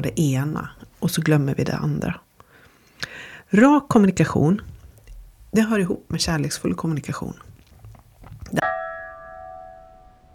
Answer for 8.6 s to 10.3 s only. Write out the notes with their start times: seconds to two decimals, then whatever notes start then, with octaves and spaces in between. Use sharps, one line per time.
8.62 E5 F#5 D6 E6 G#6 A#6